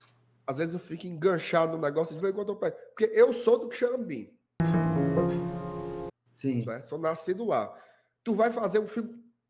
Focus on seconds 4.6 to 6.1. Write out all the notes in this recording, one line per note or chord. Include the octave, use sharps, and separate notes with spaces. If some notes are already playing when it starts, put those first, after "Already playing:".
Already playing: E3 F3
E3
C#3
F3